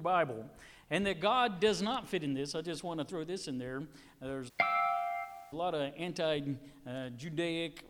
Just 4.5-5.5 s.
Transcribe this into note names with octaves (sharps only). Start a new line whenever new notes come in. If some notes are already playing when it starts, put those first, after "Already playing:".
F5 G5 D6 E6